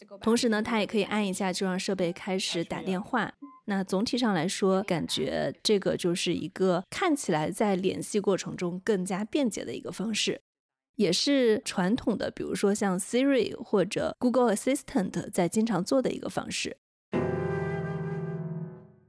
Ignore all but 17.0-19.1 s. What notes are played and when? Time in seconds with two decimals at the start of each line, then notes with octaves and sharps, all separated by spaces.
17.14 F#2 B2 D3 E3 F3 G#3 G4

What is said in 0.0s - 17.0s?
同时呢，他也可以按一下，就让设备开始打电话。那总体上来说，感觉这个就是一个看起来在联系过程中更加便捷的一个方式，也是传统的，比如说像 Siri 或者 Google Assistant 在经常做的一个方式。